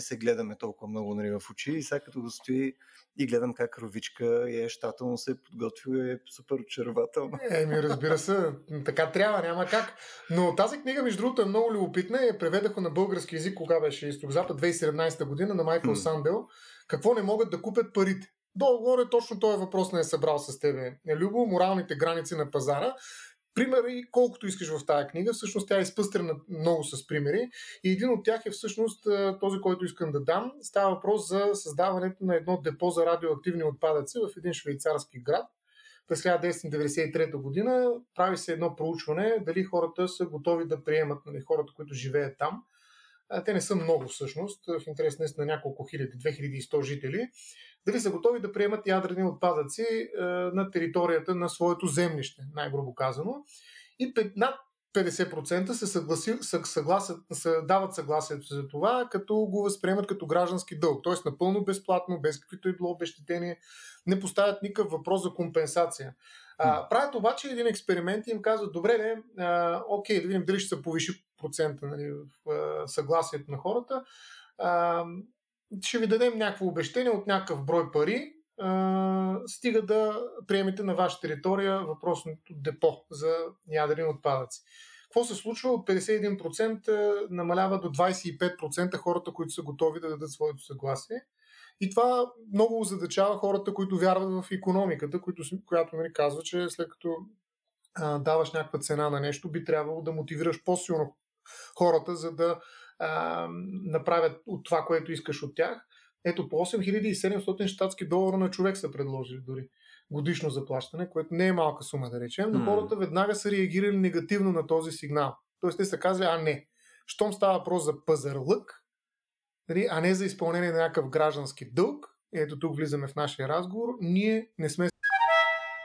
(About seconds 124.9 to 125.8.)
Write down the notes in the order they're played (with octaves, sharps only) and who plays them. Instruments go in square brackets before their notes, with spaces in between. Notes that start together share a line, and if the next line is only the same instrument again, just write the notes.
[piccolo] G#6
G5
A#5
E5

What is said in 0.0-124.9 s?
се гледаме толкова много нали, в очи и сега като го стои и гледам как Ровичка е щателно се е подготвил и е супер очарователно. Еми, разбира се, така трябва, няма как. Но тази книга, между другото, е много любопитна и я преведаха на български язик, кога беше Изток-Запад, 2017 година на Майкъл hmm. Сандел. Какво не могат да купят парите? Долу-горе точно този въпрос не е събрал с тебе. Любо, моралните граници на пазара примери, колкото искаш в тази книга. Всъщност тя е изпъстрена много с примери и един от тях е всъщност този, който искам да дам. Става въпрос за създаването на едно депо за радиоактивни отпадъци в един швейцарски град. През 1993 година прави се едно проучване дали хората са готови да приемат, нали, хората, които живеят там. Те не са много всъщност, в интерес на няколко хиляди, 2100 жители дали са готови да приемат ядрени отпадъци е, на територията на своето землище, най-грубо казано. И над 50% се съгласи, съгласят, дават съгласието за това, като го възприемат като граждански дълг. Т.е. напълно безплатно, без каквито и било обещетение, не поставят никакъв въпрос за компенсация. А, правят обаче един експеримент и им казват, добре, не, а, окей, да видим дали ще се повиши процента нали, в а, съгласието на хората. А, ще ви дадем някакво обещение от някакъв брой пари, а, стига да приемете на ваша територия въпросното депо за ядрени отпадъци. Какво се случва? От 51% намалява до 25% хората, които са готови да дадат своето съгласие. И това много озадачава хората, които вярват в економиката, които, която нали, казва, че след като а, даваш някаква цена на нещо, би трябвало да мотивираш по-силно хората, за да а, направят от това, което искаш от тях. Ето по 8700 щатски долара на човек са предложили дори годишно заплащане, което не е малка сума да речем, но mm. хората веднага са реагирали негативно на този сигнал. Тоест те са казали, а не, щом става въпрос за пазарлък, нали, а не за изпълнение на някакъв граждански дълг, ето тук влизаме в нашия разговор, ние не сме